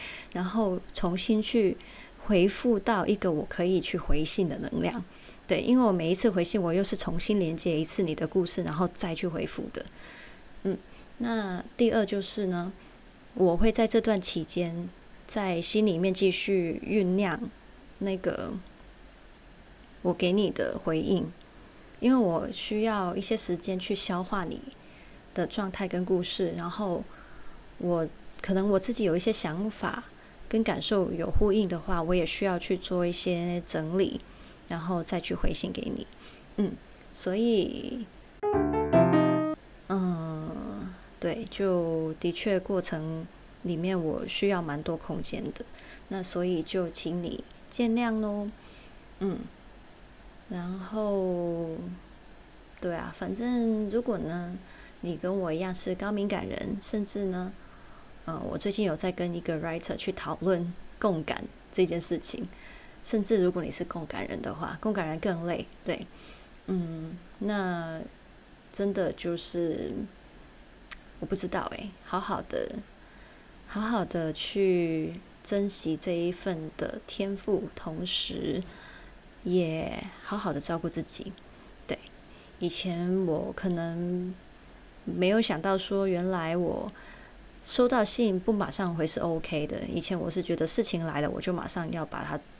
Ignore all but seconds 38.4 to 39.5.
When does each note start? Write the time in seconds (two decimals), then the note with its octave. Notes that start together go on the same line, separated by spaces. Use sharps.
38.43 G#4
38.53 D2 G4
38.73 A4
38.93 C3 F3 E4
39.13 D#4